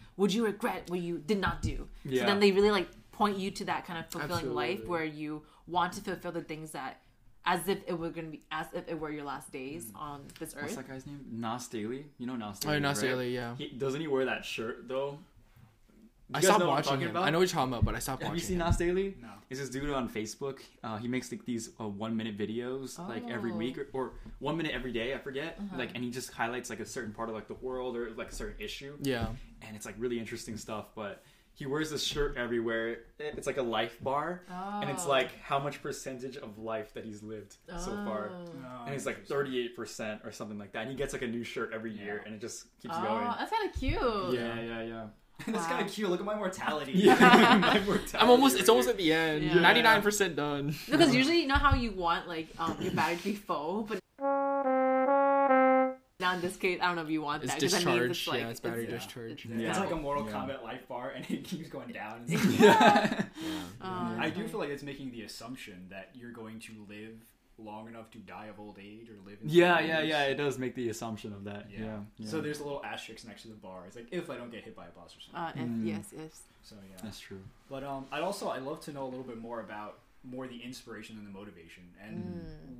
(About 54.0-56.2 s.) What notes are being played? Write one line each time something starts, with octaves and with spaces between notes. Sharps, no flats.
C#4
C4
C#4
C4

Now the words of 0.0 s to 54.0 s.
Would you regret what you did not do? So then they really like point you to that kind of fulfilling life where you want to fulfill the things that. As if it were gonna be, as if it were your last days on this earth. What's that guy's name? Nas Daily. You know Nas Daily. Oh, Daily. Nas right? Daily, yeah. He, doesn't he wear that shirt though? I You guys stopped know what I'm watching him. about? I know what you're talking about, but I stopped Have watching. you seen him. Nas Daily? No. It's this dude on Facebook. Uh, he makes like these uh, one minute videos like every Oh. week or, or one minute every day. I forget. Uh-huh. Like, and he just highlights like a certain part of like the world or like a certain issue. Yeah. and it's like really interesting stuff. But he wears this shirt everywhere. It's like a life bar, and it's Oh. like how much percentage of life that he's lived so far. Oh. And he's like oh, thirty eight percent or something like that. And he gets like a new shirt every year, and it just keeps Oh, going. that's kind of cute. Yeah, yeah, yeah. That's Wow. kind of cute. Look at my mortality. Yeah, my mortality I'm almost. It's almost at the end. Yeah. Ninety nine percent done. Because usually, you know how you want like um, your battery to be full, but